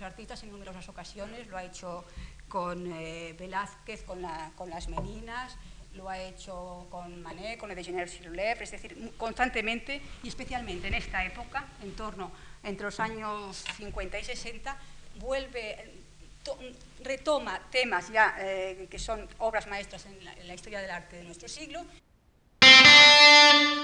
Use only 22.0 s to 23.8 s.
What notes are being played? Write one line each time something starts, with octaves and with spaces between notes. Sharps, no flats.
C4
D4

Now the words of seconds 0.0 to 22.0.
artistas en numerosas ocasiones, lo ha hecho con eh, Velázquez, con, las Meninas, lo ha hecho con Manet, con de Jenner es decir, constantemente y especialmente en esta época, en torno entre los años 50 y 60, vuelve, retoma temas ya eh, que son obras maestras en la, historia del arte de nuestro siglo